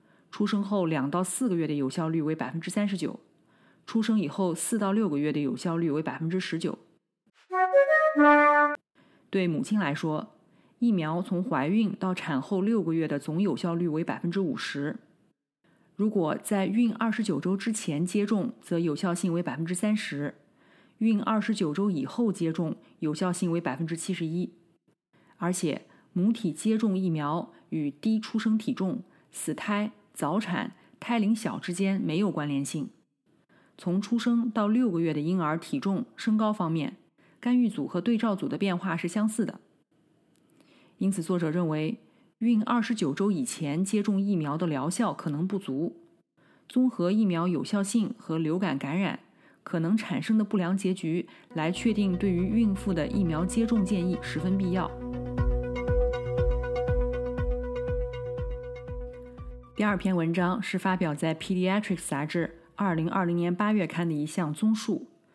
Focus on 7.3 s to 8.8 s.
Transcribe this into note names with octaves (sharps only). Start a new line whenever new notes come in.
F#4
C#5
D#5
D4